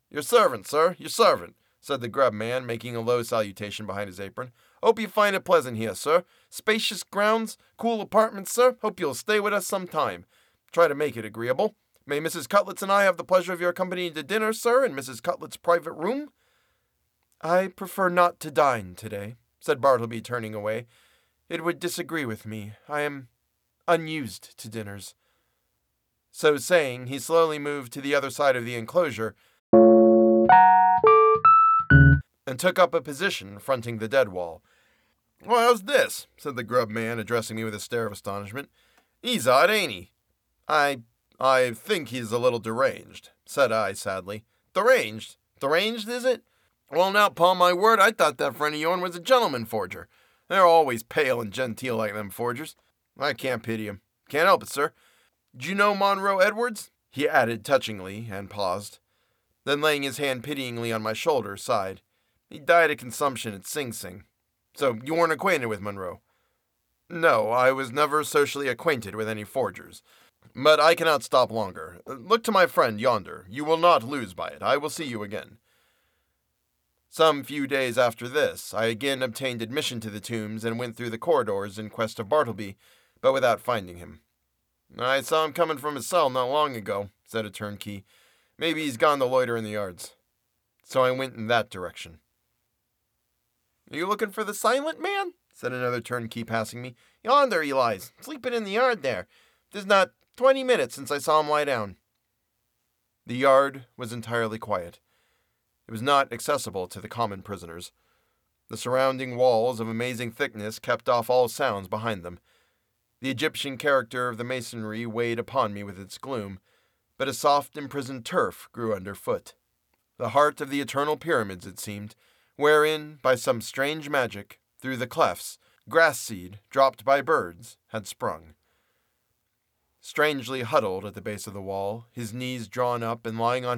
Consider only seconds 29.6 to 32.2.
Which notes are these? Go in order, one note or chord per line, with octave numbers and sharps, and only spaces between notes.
A3 F4 C#5
F#5 A#5
A4 D6
E6
D#2 C#3 F#6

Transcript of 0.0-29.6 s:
Your servant, sir, your servant, said the grub man, making a low salutation behind his apron. Hope you find it pleasant here, sir. Spacious grounds, cool apartments, sir. Hope you'll stay with us some time. Try to make it agreeable. May Mrs. Cutlets and I have the pleasure of your company to dinner, sir, in Mrs. Cutlets' private room? I prefer not to dine today, said Bartleby, turning away. It would disagree with me. I am unused to dinners. So saying, he slowly moved to the other side of the enclosure